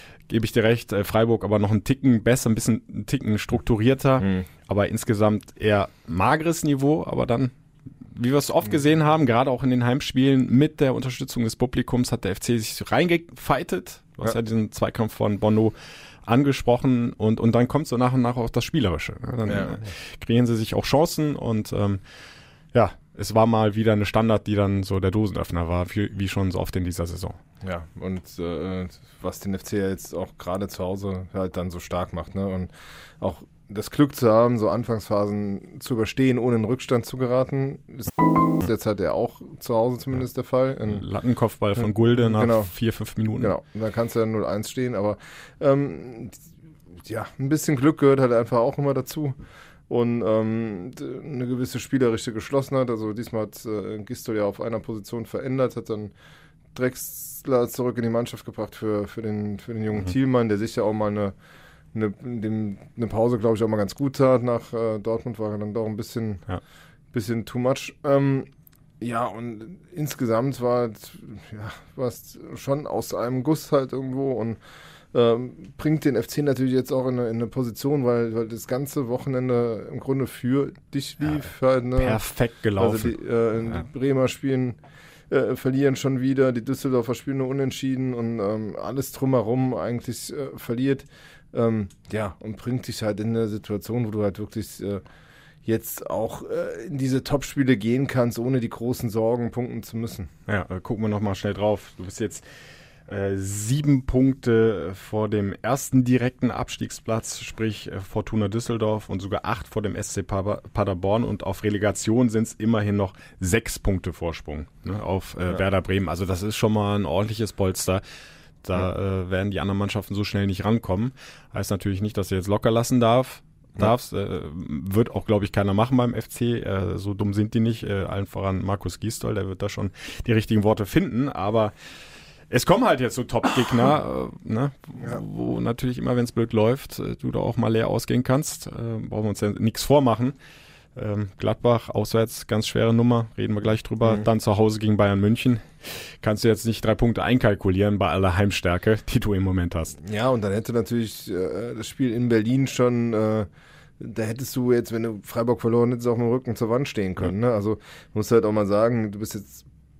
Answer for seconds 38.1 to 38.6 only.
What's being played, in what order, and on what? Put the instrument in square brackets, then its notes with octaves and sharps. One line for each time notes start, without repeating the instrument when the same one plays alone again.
[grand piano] E3 A3 C4 D#4 B5
C6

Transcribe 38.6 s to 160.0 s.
hm. jetzt halt ja auch zu Hause zumindest ja. der Fall. In, Lattenkopfball von Gulde nach genau. vier, fünf Minuten. Genau, und dann kannst du ja 0-1 stehen, aber ähm, ja, ein bisschen Glück gehört halt einfach auch immer dazu und ähm, eine gewisse spielerische Geschlossenheit. Also diesmal hat äh, Gistol ja auf einer Position verändert, hat dann Drexler zurück in die Mannschaft gebracht für, für, den, für den jungen mhm. Thielmann, der sich ja auch mal eine, eine, dem, eine Pause, glaube ich, auch mal ganz gut tat. Nach äh, Dortmund war er dann doch ein bisschen, ja. bisschen too much. Ähm, ja, und insgesamt war ja, es schon aus einem Guss halt irgendwo und ähm, bringt den FC natürlich jetzt auch in eine, in eine Position, weil, weil, das ganze Wochenende im Grunde für dich lief. Ja, halt, ne? Perfekt gelaufen. Also die, äh, ja. die Bremer spielen äh, verlieren schon wieder, die Düsseldorfer spielen nur unentschieden und ähm, alles drumherum eigentlich äh, verliert. Ähm, ja, und bringt dich halt in eine Situation, wo du halt wirklich äh, jetzt auch äh, in diese Topspiele gehen kannst, ohne die großen Sorgen punkten zu müssen. Ja, äh, gucken wir nochmal schnell drauf. Du bist jetzt äh, sieben Punkte vor dem ersten direkten Abstiegsplatz, sprich äh, Fortuna Düsseldorf und sogar acht vor dem SC Paderborn und auf Relegation sind es immerhin noch sechs Punkte Vorsprung ne, auf äh, ja. Werder Bremen. Also das ist schon mal ein ordentliches Polster. Da ja. äh, werden die anderen Mannschaften so schnell nicht rankommen. Heißt natürlich nicht, dass du jetzt locker lassen darf, darfst. Äh, wird auch, glaube ich, keiner machen beim FC. Äh, so dumm sind die nicht. Äh, allen voran Markus Gisdol, der wird da schon die richtigen Worte finden. Aber es kommen halt jetzt so Top-Gegner, äh, ne, ja. wo natürlich immer, wenn es blöd läuft, äh, du da auch mal leer ausgehen kannst. Äh, brauchen wir uns ja nichts vormachen. Ähm, Gladbach, auswärts, ganz schwere Nummer, reden wir gleich drüber. Mhm. Dann zu Hause gegen Bayern München. Kannst du jetzt nicht drei Punkte einkalkulieren bei aller Heimstärke, die du im Moment hast. Ja, und dann hätte natürlich äh, das Spiel in Berlin schon, äh, da hättest du jetzt, wenn du Freiburg verloren hättest, auch mit dem Rücken zur Wand stehen können. Ja. Ne? Also musst du halt auch mal sagen, du bist jetzt